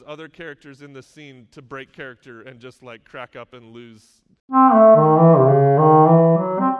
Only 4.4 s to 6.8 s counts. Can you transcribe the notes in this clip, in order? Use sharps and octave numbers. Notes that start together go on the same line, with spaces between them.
C4
A3
D#3
E3
C3
C#3
D#3
E3
F#3
C4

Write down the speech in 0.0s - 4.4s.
other characters in the scene to break character and just like crack up and lose